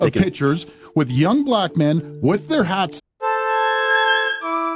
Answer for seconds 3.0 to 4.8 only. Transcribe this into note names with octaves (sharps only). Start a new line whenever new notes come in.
A4 C5 A5
G#6
E4 D6